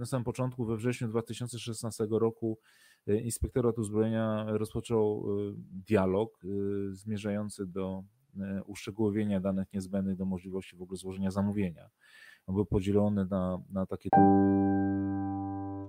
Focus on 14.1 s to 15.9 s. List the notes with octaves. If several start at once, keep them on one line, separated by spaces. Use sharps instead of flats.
G2 G5